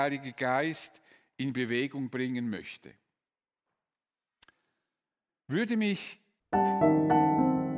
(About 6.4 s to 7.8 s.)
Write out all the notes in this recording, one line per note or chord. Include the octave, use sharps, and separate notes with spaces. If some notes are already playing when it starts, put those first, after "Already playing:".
G3 F#5 A5
D#3 E5
D#3 F#5 A5
C4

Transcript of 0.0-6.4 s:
Heilige Geist in Bewegung bringen möchte. Würde mich